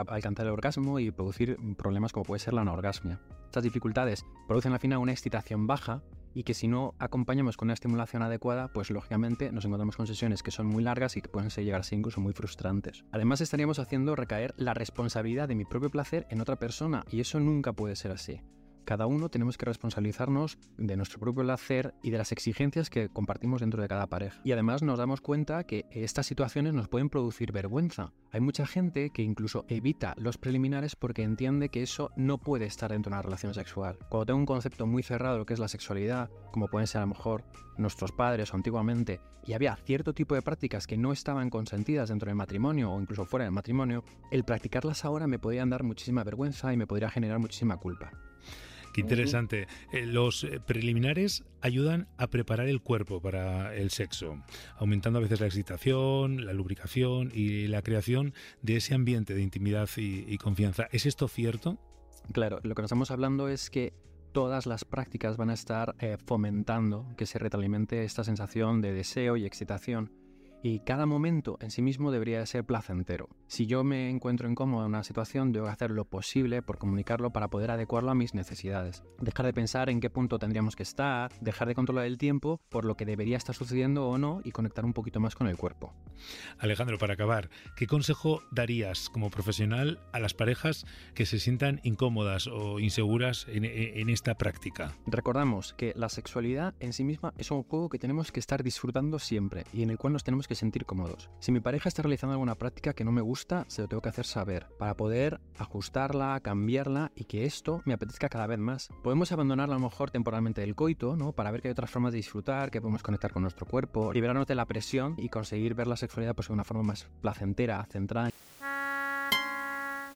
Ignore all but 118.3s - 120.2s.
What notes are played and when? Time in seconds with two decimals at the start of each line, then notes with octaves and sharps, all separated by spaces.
118.62 C#4
119.32 C#4 C6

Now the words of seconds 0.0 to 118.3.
alcanzar el orgasmo y producir problemas como puede ser la anorgasmia. Estas dificultades producen al final una excitación baja y que si no acompañamos con una estimulación adecuada, pues lógicamente nos encontramos con sesiones que son muy largas y que pueden llegar a ser incluso muy frustrantes. Además estaríamos haciendo recaer la responsabilidad de mi propio placer en otra persona y eso nunca puede ser así cada uno tenemos que responsabilizarnos de nuestro propio placer y de las exigencias que compartimos dentro de cada pareja. Y además nos damos cuenta que estas situaciones nos pueden producir vergüenza. Hay mucha gente que incluso evita los preliminares porque entiende que eso no puede estar dentro de una relación sexual. Cuando tengo un concepto muy cerrado de lo que es la sexualidad, como pueden ser a lo mejor nuestros padres o antiguamente, y había cierto tipo de prácticas que no estaban consentidas dentro del matrimonio o incluso fuera del matrimonio, el practicarlas ahora me podrían dar muchísima vergüenza y me podría generar muchísima culpa. Qué interesante. Eh, los eh, preliminares ayudan a preparar el cuerpo para el sexo, aumentando a veces la excitación, la lubricación y la creación de ese ambiente de intimidad y, confianza. ¿Es esto cierto? Claro, lo que nos estamos hablando es que todas las prácticas van a estar eh, fomentando que se retroalimente esta sensación de deseo y excitación y cada momento en sí mismo debería ser placentero. Si yo me encuentro incómodo en una situación, debo hacer lo posible por comunicarlo para poder adecuarlo a mis necesidades. Dejar de pensar en qué punto tendríamos que estar, dejar de controlar el tiempo por lo que debería estar sucediendo o no y conectar un poquito más con el cuerpo. Alejandro, para acabar, ¿qué consejo darías como profesional a las parejas que se sientan incómodas o inseguras en, en esta práctica? Recordamos que la sexualidad en sí misma es un juego que tenemos que estar disfrutando siempre y en el cual nos tenemos que sentir cómodos. Si mi pareja está realizando alguna práctica que no me gusta, se lo tengo que hacer saber para poder ajustarla, cambiarla y que esto me apetezca cada vez más. Podemos abandonarla a lo mejor temporalmente del coito, ¿no? Para ver que hay otras formas de disfrutar, que podemos conectar con nuestro cuerpo, liberarnos de la presión y conseguir ver la sexualidad pues, de una forma más placentera, centrada